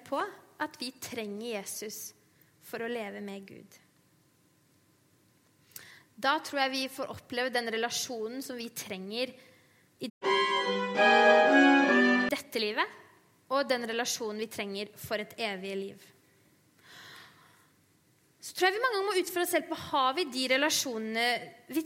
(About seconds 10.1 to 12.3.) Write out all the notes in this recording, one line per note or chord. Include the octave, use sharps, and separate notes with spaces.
G4 C#5 B5 C6
G3 B4
A#3 G#4 B4 D#5 G5 G#5
C4 C#4 F4 F#5 G#5
G3 B3 D5